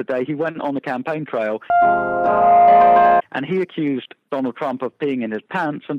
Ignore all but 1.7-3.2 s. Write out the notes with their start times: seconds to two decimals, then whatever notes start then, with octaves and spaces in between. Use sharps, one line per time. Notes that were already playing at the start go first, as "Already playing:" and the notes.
Already playing: F5
1.81 C3 F3 G#3
2.24 A#2 F3 G#3
2.67 A#2 F3 G#3 D5
2.81 C5
2.96 C5
3.05 G#5